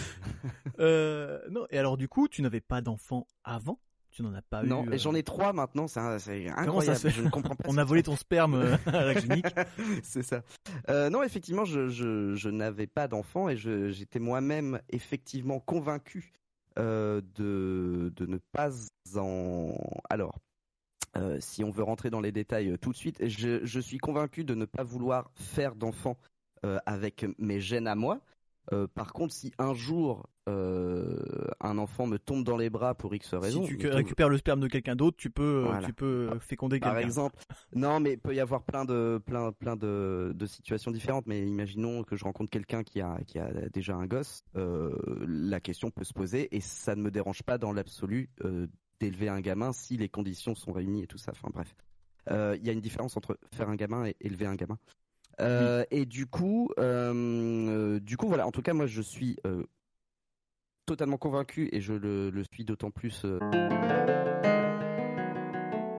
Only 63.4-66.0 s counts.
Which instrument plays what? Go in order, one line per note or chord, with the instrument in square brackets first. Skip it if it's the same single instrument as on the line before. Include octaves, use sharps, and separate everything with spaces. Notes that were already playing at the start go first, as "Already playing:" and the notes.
Already playing: [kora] G#2
F3
[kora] F3 [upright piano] A3
[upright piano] A#3
[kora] D3
[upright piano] B3
[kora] D3 [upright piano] C4
[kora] D3
[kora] D#3 [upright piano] G#3
[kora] D#3
D#3
B3
F#3
F#3
F#3
A3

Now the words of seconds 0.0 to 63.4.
euh, non, et alors du coup, tu n'avais pas d'enfant avant? Tu n'en as pas eu. Non, et j'en ai trois maintenant, c'est incroyable. Ça je ne comprends pas. On a volé ton sperme euh, à la clinique. c'est ça. Euh, non, effectivement, je, je, je n'avais pas d'enfant et j'étais moi-même effectivement convaincu euh, de, de ne pas en. Alors, euh, si on veut rentrer dans les détails euh, tout de suite, je, je suis convaincu de ne pas vouloir faire d'enfant euh, avec mes gènes à moi. Euh, par contre, si un jour euh, un enfant me tombe dans les bras pour X raison, si tu récupères le sperme de quelqu'un d'autre, tu peux, euh, tu peux féconder quelqu'un. Par exemple, non, mais il peut y avoir plein de, plein, plein de, de situations différentes. Mais imaginons que je rencontre quelqu'un qui a, qui a déjà un gosse, euh, la question peut se poser et ça ne me dérange pas dans l'absolu euh, d'élever un gamin si les conditions sont réunies et tout ça. Enfin bref, il y a une différence entre faire un gamin et élever un gamin. Euh, et du coup, euh, euh, du coup, voilà. En tout cas, moi, je suis totalement convaincu et je le, le suis d'autant plus